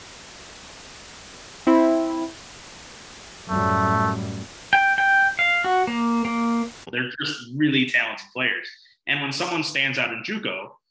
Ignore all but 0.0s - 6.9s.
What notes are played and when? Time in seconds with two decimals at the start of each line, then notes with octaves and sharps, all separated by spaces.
1.67 C4 E4
3.49 F#2 A2 G3 A3
4.73 G5
4.98 G5
5.39 F5
5.64 F#4
5.87 A#3
6.25 A#3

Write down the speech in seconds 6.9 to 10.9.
Hmm. They're just really talented players. And when someone stands out in JUCO,